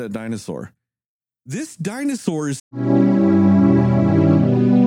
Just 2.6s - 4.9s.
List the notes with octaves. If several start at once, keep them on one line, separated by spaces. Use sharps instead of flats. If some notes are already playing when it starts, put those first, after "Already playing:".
B2 G3 C#4 E4
G2 G3
E2 B2 G3 C#4 E4
G2 D#3 G3
B2 G3 B3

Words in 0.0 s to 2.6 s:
that dinosaur. This dinosaur is